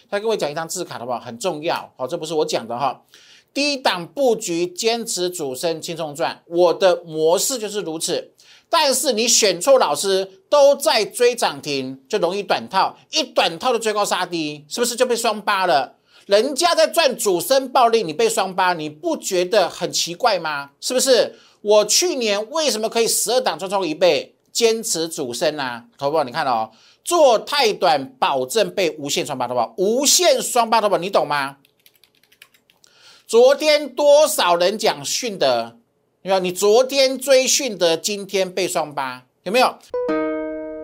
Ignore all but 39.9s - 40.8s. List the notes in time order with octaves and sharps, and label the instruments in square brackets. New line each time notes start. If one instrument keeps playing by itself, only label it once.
[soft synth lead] B4
[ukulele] D#4 [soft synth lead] A#4